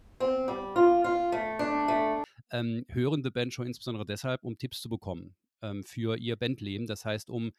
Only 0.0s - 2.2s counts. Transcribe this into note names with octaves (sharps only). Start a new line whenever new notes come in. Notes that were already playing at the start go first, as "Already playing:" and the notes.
C4
G3
F4
F4
A3
D4
A3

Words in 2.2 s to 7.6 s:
ähm, hören The Band Show insbesondere deshalb, um Tipps zu bekommen ähm, für ihr Bandleben. Das heißt, um